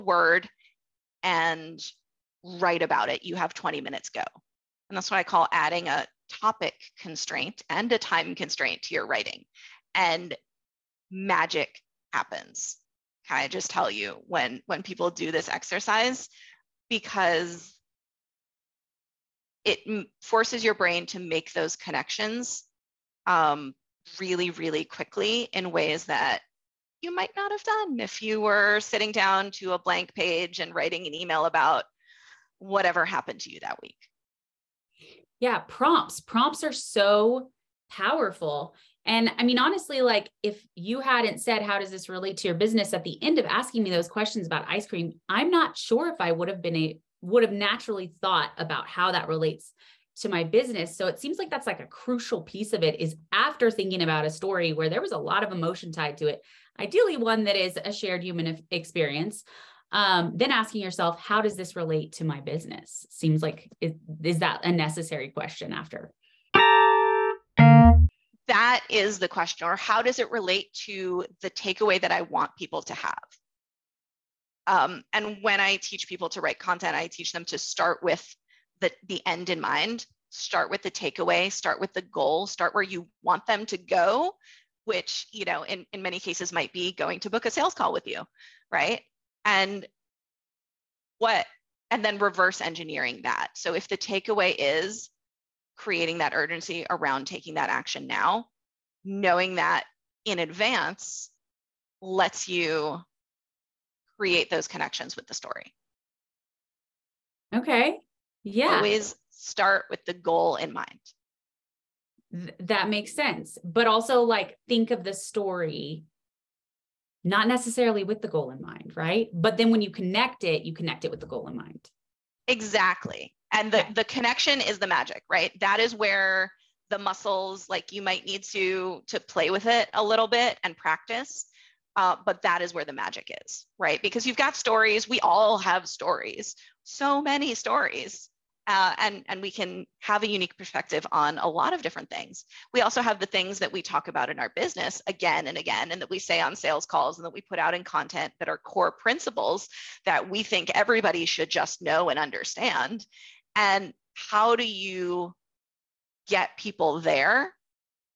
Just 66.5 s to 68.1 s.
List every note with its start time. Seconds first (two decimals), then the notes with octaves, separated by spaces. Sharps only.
66.55 G4 A4 A#5
67.59 D3 A#3 F5
67.84 D#2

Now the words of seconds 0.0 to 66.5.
word and write about it. You have 20 minutes go. And that's what I call adding a topic constraint and a time constraint to your writing. And magic happens. Can I just tell you when when people do this exercise because it forces your brain to make those connections um, really, really quickly in ways that you might not have done if you were sitting down to a blank page and writing an email about whatever happened to you that week. Yeah, prompts. Prompts are so powerful. And I mean, honestly, like if you hadn't said, How does this relate to your business at the end of asking me those questions about ice cream, I'm not sure if I would have been a, would have naturally thought about how that relates to my business. So it seems like that's like a crucial piece of it is after thinking about a story where there was a lot of emotion tied to it, ideally one that is a shared human experience. Um, then asking yourself, how does this relate to my business? Seems like is, is that a necessary question after?